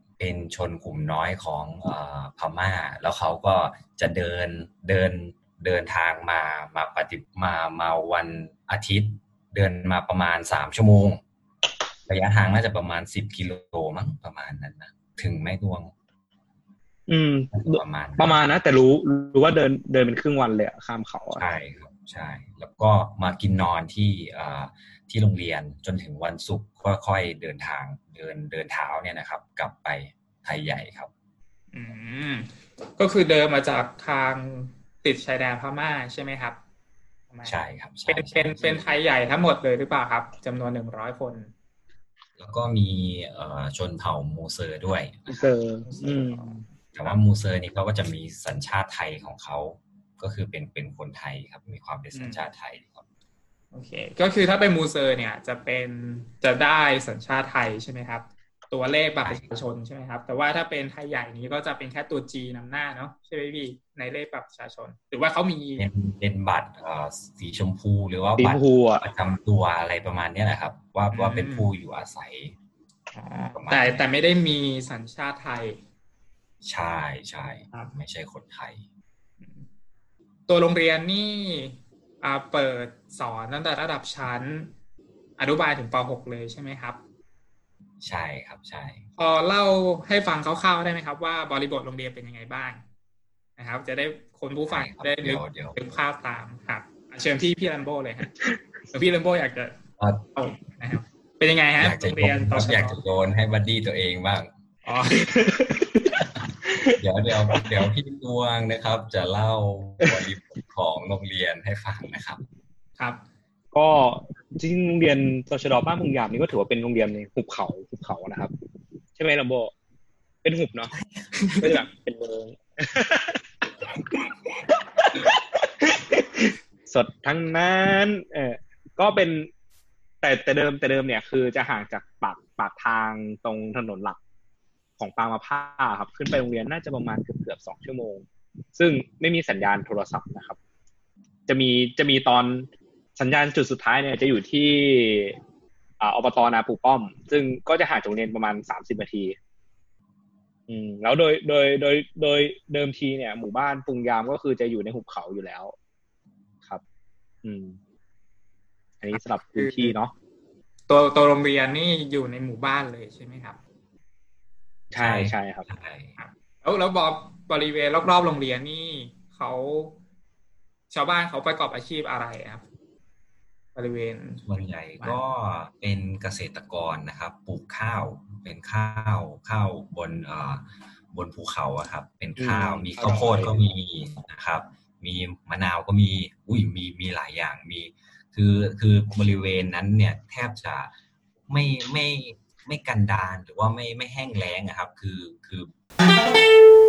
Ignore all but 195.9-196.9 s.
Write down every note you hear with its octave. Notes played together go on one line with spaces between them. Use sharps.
F3
G4
A3
B3
A4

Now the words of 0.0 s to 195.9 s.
เป็นชนกลุ่มน้อยของเอ่อพม่า แล้วเขาก็จะเดินเดินเดินทางมามาปฏิมามาวันอาทิตย์เดินมาประมาณสามชั่วโมงระยะทางน่าจะประมาณสิบกิโลมั้งประมาณนั้นนะถึงไหมดวงอืมประมาณประมาณนะแต่รู้รู้ว่าเดินเดินเป็นครึ่งวันเลยอะข้ามเขาอะใช่ครับใช่ แล้วก็มากินนอนที่อ่าที่โรงเรียนจนถึงวันศุกร์ค่อยๆเดินทางเดินเดินเท้าเนี่ยนะครับ กลับไปไทยใหญ่ครับอือืมก็คือเดินมาจากทางติดชายแดนพม่าใช่ไหมครับใช่ครับใช่เป็นใช่เป็นเป็นไทยใหญ่ทั้งหมดเลยหรือเปล่าครับจำนวนหนึ่งร้อยคนแล้วก็มีเอ่อชนเผ่ามูเซอร์ด้วยเจออืมแต่ว่ามูเซอร์นี่เขาก็จะมีสัญชาติไทยของเขาก็คือเป็นเป็นคนไทยครับ มีความเป็นสัญชาติไทยครับโอเค ก็คือถ้าเป็นมูเซอร์เนี่ยจะเป็นจะได้สัญชาติไทยใช่ไหมครับ ตัวเลขบัตรประชาชนใช่ไหมครับ แต่ว่าถ้าเป็นไทยใหญ่นี้ก็จะเป็นแค่ตัว G นำหน้าเนาะใช่ไหมพี่ ในเลขบัตรประชาชน หรือว่าเขามีเป็นเป็นบัตรเอ่อสีชมพู หรือว่าสีบัชตมรพูอะประจำตัวอะไรประมาณเนี้ยแหละครับ ว่าว่าเป็นผู้อยู่อาศัยอ๋อประมาณแต่แต่ไม่ได้มีสัญชาติไทยใช่ใช่ครับไม่ใช่คนไทยตัวโรงเรียนนี่อ่าเปิดสอนตั้งแต่ระดับชั้น อนุบาลถึงป .6 เลยใช่ไหมครับ ใช่ครับใช่พอเล่าให้ฟังคร่าวๆได้ไหมครับ ว่าบริบทโรงเรียนเป็นยังไงบ้างนะครับ จะได้คนผู้ฟังใช่ครับได้นึเดี๋กยวเดี๋ยวนึกภาพตามครับอะเชิญที่พี่ลัมโบเลยฮะเดี๋ยวพี่ลัมโบอยากจะเอ่อเอานะครับเป็นยังไงฮะอยากจะโรงโยเรียนนตคอรับชอยากจะโยนให้บัดดี้ตัวเองบ้างอ๋อเดี๋ยวเดี๋ยวเดี๋ยวพี่ดวงนะครับ จะเล่าบริบทของโรงเรียนให้ฟังนะครับครับก็จริงๆโรงเรียนตชดบ้านมุงยามนี่ก็ถือว่าเป็นโรงเรียนในหุบเขาหุบเขานะครับใช่ไหมลัมโบเป็นหุบเนาะไม่ได้แบบเป็นเมืองสดทั้งนั้น เออก็เป็นแต่แต่เดิมแต่เดิมเนี่ยคือจะห่างจากปากปากทางตรงถนนหลักของปางมะผ้าครับ ขึ้นไปโรงเรียนน่าจะประมาณเกือบเกือบสองชั่วโมงซึ่งไม่มีสัญญาณโทรศัพท์นะครับจะมีจะมีตอนสัญญาณจุดสุดท้ายเนี่ยจะอยู่ที่อ่าอบตนาปูป้อมซึ่งก็จะห่างจากโรงเรียนประมาณสามสิบนาทีอืมแล้วโดยโดยโดยโดยเดิมทีเนี่ย หมู่บ้านปุงยามก็คือจะอยู่ในหุบเขาอยู่แล้วครับอืมอันนี้สำหรับพื้นที่เนาะตัวตัวโรงเรียนนี่อยู่ในหมู่บ้านเลยใช่ไหมครับใช่ใช่ครับใช่แล้วแล้วบอกบริเวณรอบๆโรงเรียนนี่เขาชาวบ้านเขาประกอบอาชีพอะไรครับบริเวณส่วนใหญ่ก็เป็นเกษตรกรนะครับ ปลูกข้าวเป็นข้าวข้าวบนเอ่อบนภูเขาอะครับ เป็นข้าวอืมมีข้าวโพดก็มีนะครับมีมะนาวก็มีอุ้ยมีมีหลายอย่างมีคือคือบริเวณนั้นเนี่ยแทบจะไม่ไม่ไม่กันดารหรือว่าไม่ไม่แห้งแล้งอะครับ คือคือ